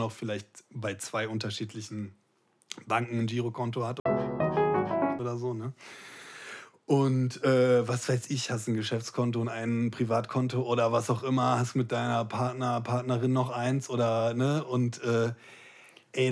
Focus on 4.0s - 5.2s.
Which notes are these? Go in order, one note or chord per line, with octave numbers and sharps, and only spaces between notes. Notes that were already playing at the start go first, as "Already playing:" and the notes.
C#2 B2 G#3 E5
D#2 D#3 F#3 D#5
G#4
G#1 G#2 F#3 F#4
E4
C#4